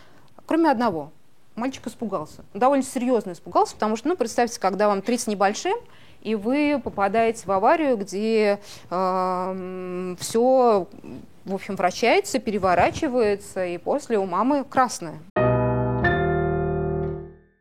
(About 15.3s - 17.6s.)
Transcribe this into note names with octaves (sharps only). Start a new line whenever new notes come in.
C2 B2 D#5 D#6
D#1 F4 A6